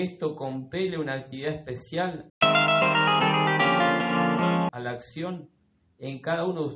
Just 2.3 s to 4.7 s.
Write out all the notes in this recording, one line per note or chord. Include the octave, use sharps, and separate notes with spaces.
D#3 G#3 C4 E5
F5
E5
D#3 G3 C4 C5
A#4
G#4
D#3 G3 C4 A4
G#4
G4
D3 F3 A#3 C#4 G4
F4
D3 F3 A#3 C#4
F3 G#3 C#4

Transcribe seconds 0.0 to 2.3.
esto compele una actividad especial